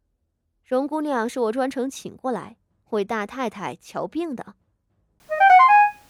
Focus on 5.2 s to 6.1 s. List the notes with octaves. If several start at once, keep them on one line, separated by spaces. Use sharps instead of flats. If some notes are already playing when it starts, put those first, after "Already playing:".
D#5
G5
F#5
C6
G#5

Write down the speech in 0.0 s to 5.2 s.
：“荣姑娘是我专程请过来为大太太瞧病的。”